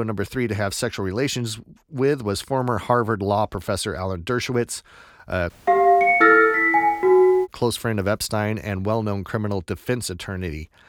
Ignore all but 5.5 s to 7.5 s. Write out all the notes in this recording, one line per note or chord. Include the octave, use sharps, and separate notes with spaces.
G4 F5
C#7
E4 A4 E6 F6 A6 A#6
B6
G#5
F#4